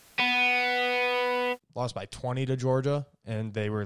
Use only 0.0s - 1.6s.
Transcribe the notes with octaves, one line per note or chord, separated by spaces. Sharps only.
B3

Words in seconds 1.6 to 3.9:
lost by 20 to Georgia and they were